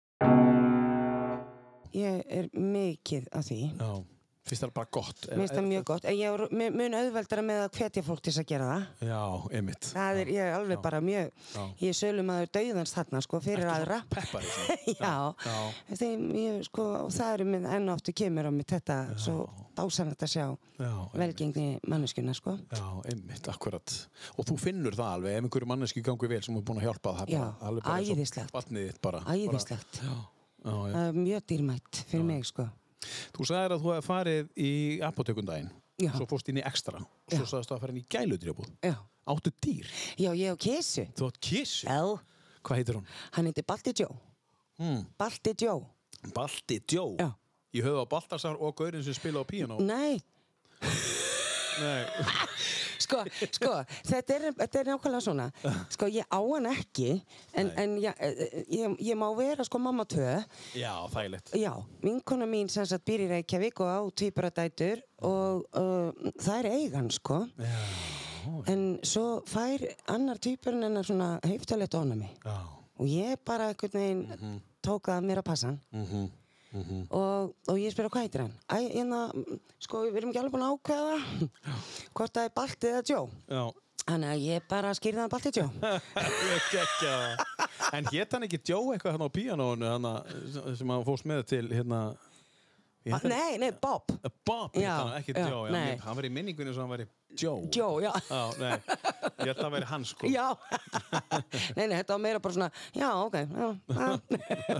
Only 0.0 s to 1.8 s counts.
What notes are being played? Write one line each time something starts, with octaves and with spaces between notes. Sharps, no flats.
C#2 B2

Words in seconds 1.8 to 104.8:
ég er mikið af því Já. Fyrst það bara gott? Mér finnst það mjög gott, en ég er mun auðveldara með að hvetja fólk til að gera það Já, einmitt. Það er, ég er alveg bara mjög Já. ég er sölum að dauðans þarna sko fyrir aðra peppari svona? Já, Já. Þeim, ég, sko, og það eru minn enn áttu kemur á mig þetta svo dásanætt að sjá Já, velgengni manneskjuna sko Já, einmitt, akkurat. Og þú finnur það alveg, ef einhverju manneski gangi vel sem er búin að hjálpa það. Já, æðislegt. Æðislegt. Já, já, já. Það er mjög dýrmætt fyrir mig sko Þú sagðir að þú hefði farið í apotekundaginn. Svo fórst inn í ekstra. Og svo sagðist þú að fara inn í gæludrjábúð. Já, Áttu dýr. Já ég og Kissu Þú átt kissu. Já, Hvað heitir hún? hann heitir Balti Joe Hmm. Balti Joe Balti Joe. Já. Ég höfðu á Baltasar og Gaurin sem spila á píanó. Nei, Nei. sko, sko, þetta er, þetta er nákvæmlega svona. Sko, ég á hann ekki En, en ég, ég, ég má vera sko mamma tvö. Já, þægilegt. Já, vinkona mín sem sagt býr í Reykjavík og á tvíburadætur og uh, það er eigan sko. Já. en svo fær annar tvíburinn hennar svona heiftalegt ónami Já. og ég bara einhvern veginn tók það að mér að passa hann Mhm. og, og ég spyr hvað heitir hann Æ, hérna, sko við erum ekki alveg búin að ákveða hvort það er Balti eða Joe Já. þannig að ég bara skýrði hann Balti Joe. En hét hann ekki Joe eitthvað hann á píanónu sem hann fórst með til hérna held að- Nei, nei, Bob. Bob hét Já, ekki Joe Hann var í minningunni sem hann var í Joe. Joe, já. Já, nei, ég held að það væri hann sko. Já, nei, nei, þetta var meira bara svona, já, ok,